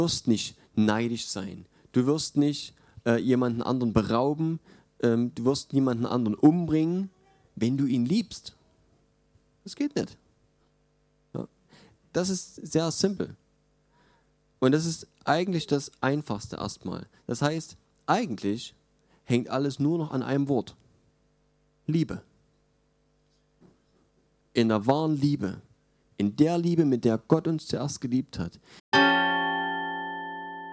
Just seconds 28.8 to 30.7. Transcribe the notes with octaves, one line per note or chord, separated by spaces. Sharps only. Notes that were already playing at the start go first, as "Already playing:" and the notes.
F3 C#4 G4 A5 A6 G7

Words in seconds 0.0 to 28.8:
wirst nicht neidisch sein. Du wirst nicht äh, jemanden anderen berauben. Ähm, du wirst niemanden anderen umbringen, wenn du ihn liebst. Das geht nicht. Ja. Das ist sehr simpel. Und das ist eigentlich das Einfachste erstmal. Das heißt, eigentlich hängt alles nur noch an einem Wort. Liebe. In der wahren Liebe. In der Liebe, mit der Gott uns zuerst geliebt hat.